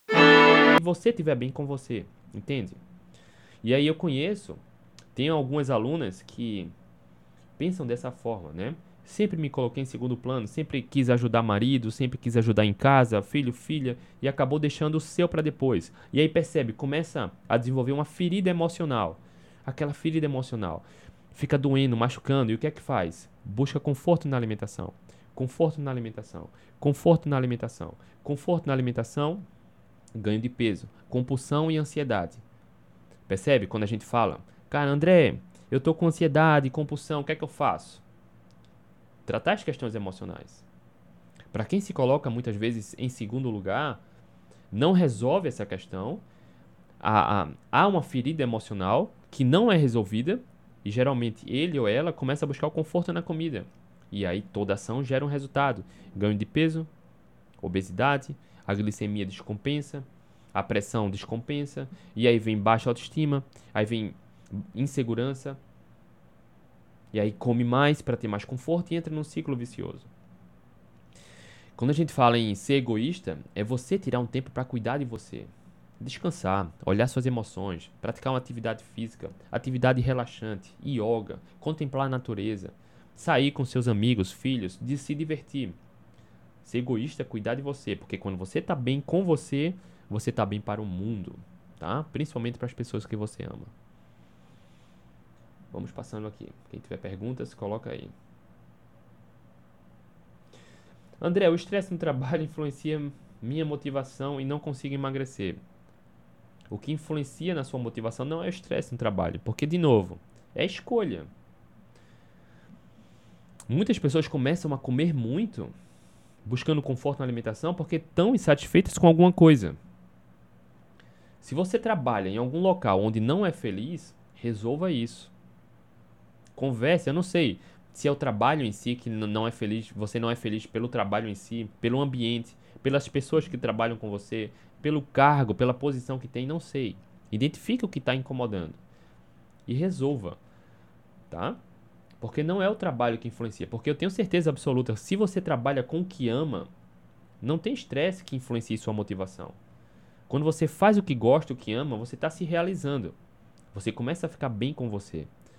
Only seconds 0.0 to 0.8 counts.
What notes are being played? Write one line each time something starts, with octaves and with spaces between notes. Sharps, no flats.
E3 B3 D4 A4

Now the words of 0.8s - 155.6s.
você estiver bem com você. Entende? E aí eu conheço, tenho algumas alunas que pensam dessa forma, né? Sempre me coloquei em segundo plano, sempre quis ajudar marido, sempre quis ajudar em casa, filho, filha, e acabou deixando o seu para depois. E aí percebe, começa a desenvolver uma ferida emocional. Aquela ferida emocional fica doendo, machucando, e o que é que faz? Busca conforto na alimentação. Conforto na alimentação. Conforto na alimentação. Conforto na alimentação, ganho de peso, compulsão e ansiedade. Percebe quando a gente fala, cara, André, eu tô com ansiedade, compulsão, o que é que eu faço? Tratar as questões emocionais. Para quem se coloca muitas vezes em segundo lugar, não resolve essa questão. Há, há, uma ferida emocional que não é resolvida e geralmente ele ou ela começa a buscar o conforto na comida. E aí toda ação gera um resultado: ganho de peso, obesidade, a glicemia descompensa, a pressão descompensa, e aí vem baixa autoestima, aí vem insegurança, e aí come mais para ter mais conforto e entra num ciclo vicioso. Quando a gente fala em ser egoísta, é você tirar um tempo para cuidar de você. Descansar, olhar suas emoções, praticar uma atividade física, atividade relaxante, yoga, contemplar a natureza, sair com seus amigos, filhos, de se divertir. Ser egoísta é cuidar de você, porque quando você está bem com você, você está bem para o mundo, tá? Principalmente para as pessoas que você ama. Vamos passando aqui. Quem tiver perguntas, coloca aí. André, o estresse no trabalho influencia minha motivação e não consigo emagrecer. O que influencia na sua motivação não é o estresse no trabalho, porque, de novo, é escolha. Muitas pessoas começam a comer muito, buscando conforto na alimentação, porque estão insatisfeitas com alguma coisa. Se você trabalha em algum local onde não é feliz, resolva isso. Converse, eu não sei se é o trabalho em si que não é feliz, você não é feliz pelo trabalho em si, pelo ambiente, pelas pessoas que trabalham com você, pelo cargo, pela posição que tem, não sei. Identifique o que está incomodando e resolva, tá? Porque não é o trabalho que influencia. Porque eu tenho certeza absoluta, se você trabalha com o que ama, não tem estresse que influencie sua motivação. Quando você faz o que gosta, o que ama, você está se realizando. Você começa a ficar bem com você.